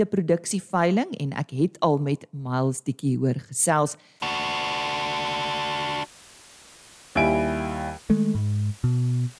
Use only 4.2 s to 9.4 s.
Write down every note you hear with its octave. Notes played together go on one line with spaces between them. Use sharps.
D4 F#4
D#2 G3 E4 G#5 D7
D#3 G#3 A3
G#2
B2